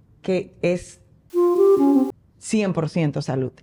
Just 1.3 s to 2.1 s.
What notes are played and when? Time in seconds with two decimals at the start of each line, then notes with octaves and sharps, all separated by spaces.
1.34 F4
1.57 G4
1.78 C#4
1.94 C4